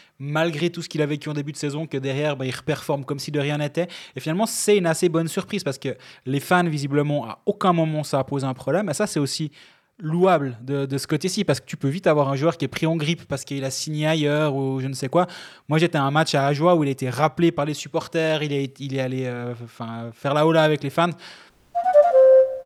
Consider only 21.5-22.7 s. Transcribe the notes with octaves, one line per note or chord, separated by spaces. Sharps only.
F5
F#5
D5
F5
C5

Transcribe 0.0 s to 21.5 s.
malgré tout ce qu'il a vécu en début de saison, que derrière, bah, il reperforme comme si de rien n'était. Et finalement, c'est une assez bonne surprise parce que les fans, visiblement, à aucun moment ça a posé un problème. Et ça, c'est aussi louable de, de ce côté-ci parce que tu peux vite avoir un joueur qui est pris en grippe parce qu'il a signé ailleurs ou je ne sais quoi. Moi, j'étais à un match à Ajoie où il a été rappelé par les supporters, il est, il est allé euh, faire la hola avec les fans.